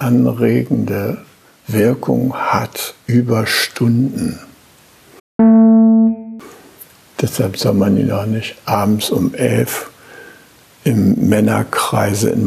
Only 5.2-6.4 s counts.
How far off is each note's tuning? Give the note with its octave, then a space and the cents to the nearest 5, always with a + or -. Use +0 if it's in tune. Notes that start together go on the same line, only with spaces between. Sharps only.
A3 +30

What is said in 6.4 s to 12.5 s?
Deshalb soll man ihn auch nicht abends um elf im Männerkreise in